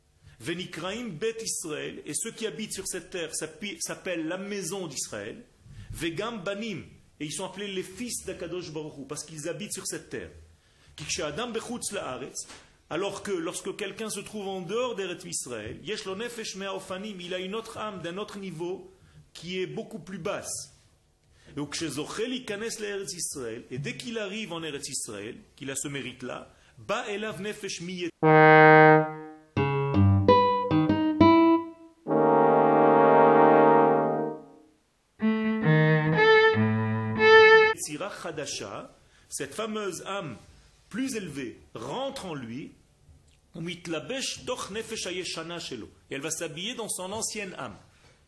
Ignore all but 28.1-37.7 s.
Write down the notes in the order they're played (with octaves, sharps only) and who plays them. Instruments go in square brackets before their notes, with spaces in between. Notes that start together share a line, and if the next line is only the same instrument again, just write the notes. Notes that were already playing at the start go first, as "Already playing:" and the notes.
[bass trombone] D#3
[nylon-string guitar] C#3
G2
B4
D#3
D#4
E4
[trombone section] D#3 A3 A#3 C#4 D#4 G4
[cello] A3
D#3
A4
A2
A4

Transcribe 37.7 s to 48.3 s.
cette fameuse âme plus élevée rentre en lui, et elle va s'habiller dans son ancienne âme.